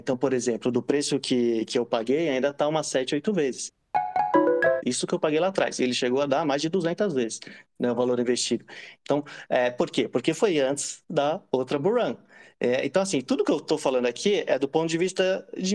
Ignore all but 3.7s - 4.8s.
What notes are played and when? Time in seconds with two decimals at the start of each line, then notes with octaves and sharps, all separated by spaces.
3.95 F#5 G#5
4.16 F#5 G#5
4.34 D#4 F4 C#5 B5
4.47 B4
4.62 C5 E5 G#6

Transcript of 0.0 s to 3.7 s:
Então, por exemplo, do preço que, que eu paguei, ainda está umas 7, 8 vezes.